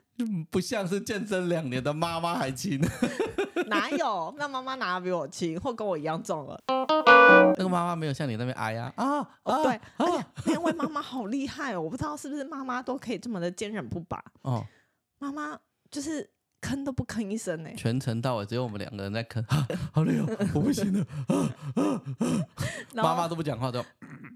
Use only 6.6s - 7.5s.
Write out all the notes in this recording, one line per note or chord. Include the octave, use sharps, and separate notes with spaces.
C4
D#4
A#3 C#4 B4 D6 F#6
F#3 D#4 G5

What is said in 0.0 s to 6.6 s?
不像是健身两年的妈妈还轻，哪有？那妈妈哪比我轻，或跟我一样重了。